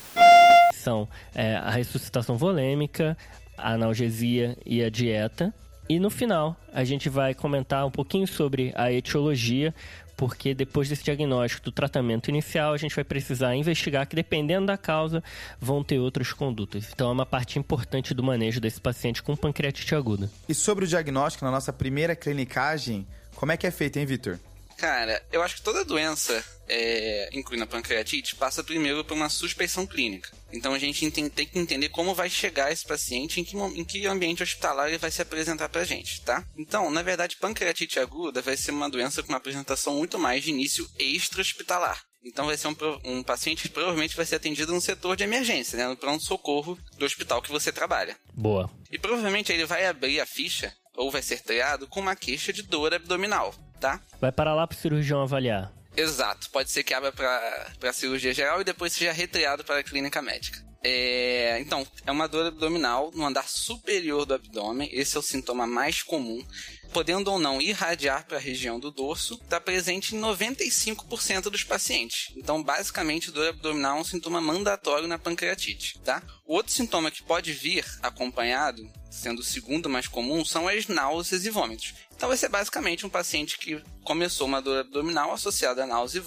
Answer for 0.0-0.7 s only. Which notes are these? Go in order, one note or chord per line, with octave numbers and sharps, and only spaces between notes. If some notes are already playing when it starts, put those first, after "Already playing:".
F5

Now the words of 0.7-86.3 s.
são é, a ressuscitação volêmica, a analgesia e a dieta. E no final, a gente vai comentar um pouquinho sobre a etiologia, porque depois desse diagnóstico do tratamento inicial, a gente vai precisar investigar que, dependendo da causa, vão ter outras condutas. Então, é uma parte importante do manejo desse paciente com pancreatite aguda. E sobre o diagnóstico, na nossa primeira clinicagem, como é que é feito, hein, Vitor? Cara, eu acho que toda doença, é, incluindo a pancreatite, passa primeiro por uma suspeição clínica. Então a gente tem, tem que entender como vai chegar esse paciente, em que, em que ambiente hospitalar ele vai se apresentar pra gente, tá? Então, na verdade, pancreatite aguda vai ser uma doença com uma apresentação muito mais de início extra-hospitalar. Então vai ser um, um, paciente que provavelmente vai ser atendido no setor de emergência, né? No pronto-socorro do hospital que você trabalha. Boa. E provavelmente ele vai abrir a ficha, ou vai ser triado, com uma queixa de dor abdominal tá? Vai para lá pro cirurgião avaliar. Exato. Pode ser que abra para cirurgia geral e depois seja retriado para a clínica médica. É, então, é uma dor abdominal no andar superior do abdômen. Esse é o sintoma mais comum. Podendo ou não irradiar para a região do dorso, está presente em 95% dos pacientes. Então, basicamente, dor abdominal é um sintoma mandatório na pancreatite, tá? O outro sintoma que pode vir acompanhado, sendo o segundo mais comum, são as náuseas e vômitos. Então, vai ser basicamente um paciente que começou uma dor abdominal associada a náuseas e